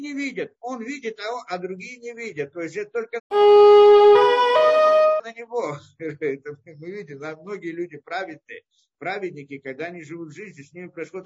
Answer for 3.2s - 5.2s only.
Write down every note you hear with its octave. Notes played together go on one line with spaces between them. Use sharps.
G#4
B4
D#5